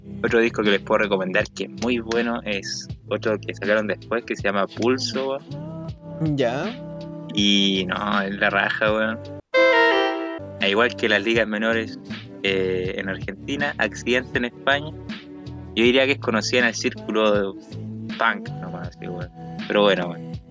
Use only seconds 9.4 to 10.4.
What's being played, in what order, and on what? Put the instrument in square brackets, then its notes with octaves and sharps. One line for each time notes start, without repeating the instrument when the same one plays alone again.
[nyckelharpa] E4 [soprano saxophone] C5
[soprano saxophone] A#4
G4